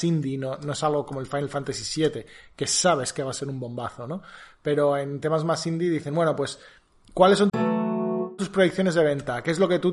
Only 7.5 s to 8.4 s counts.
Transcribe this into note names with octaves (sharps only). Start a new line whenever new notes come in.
E3 F#3 A3 F#4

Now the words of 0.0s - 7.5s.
indie, no, es algo como el Final Fantasy VII, que sabes que va a ser un bombazo, ¿no? Pero en temas más indie dicen, bueno, pues, ¿cuáles son